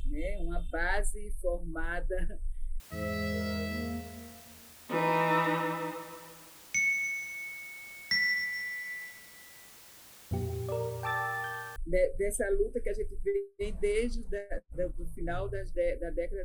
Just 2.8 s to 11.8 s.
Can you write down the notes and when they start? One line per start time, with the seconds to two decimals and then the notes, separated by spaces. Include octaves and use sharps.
2.92 E2 G#2 C5 E5
3.32 A#4
3.69 A#3
4.90 E3 D#4
6.74 C#7
8.11 B6
10.31 F2 A#2 G4
10.69 A#4 D5
11.03 G5 A5 D6 E6 A6
11.44 G6